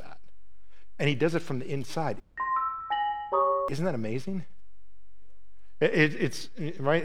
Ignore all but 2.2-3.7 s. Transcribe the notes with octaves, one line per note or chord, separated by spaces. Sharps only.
C6 A#6
E6
G#5 A#6 F#7
G4 C#5 A#5 C#6 D#6